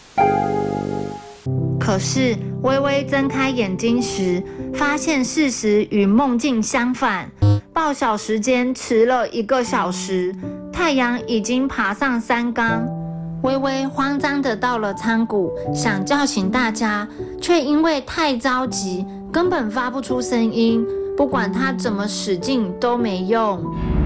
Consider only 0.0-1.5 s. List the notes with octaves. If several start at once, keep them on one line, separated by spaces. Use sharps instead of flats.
G1 G#4 F5 G5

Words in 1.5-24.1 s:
可是微微睁开眼睛时，发现事实与梦境相反，报晓时间迟了一个小时，太阳已经爬上山岗。微微慌张地到了仓谷，想叫醒大家，却因为太着急，根本发不出声音。不管他怎么使劲都没用。